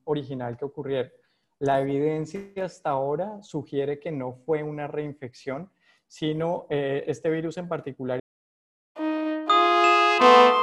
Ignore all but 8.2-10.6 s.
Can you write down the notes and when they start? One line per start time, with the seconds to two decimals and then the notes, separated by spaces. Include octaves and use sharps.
8.98 D#4
9.50 F4 G#4 D#6
9.84 E7
10.20 A3 B3 C6